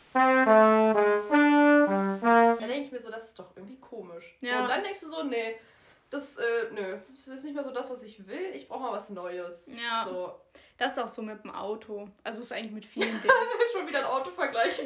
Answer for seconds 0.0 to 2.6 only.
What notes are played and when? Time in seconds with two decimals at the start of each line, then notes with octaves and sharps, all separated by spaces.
0.15 C4
0.45 A3
0.93 G#3
1.31 D4
1.87 G3
2.22 A#3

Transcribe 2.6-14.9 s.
Dann denke ich mir so, das ist doch irgendwie komisch. Ja. So, und dann denkst du so, nee, das, äh, nö, das ist nicht mehr so das, was ich will. Ich brauche mal was Neues. Ja. So. Das ist auch so mit dem Auto. Also ist eigentlich mit vielen Dingen. Schon wieder ein Autovergleich.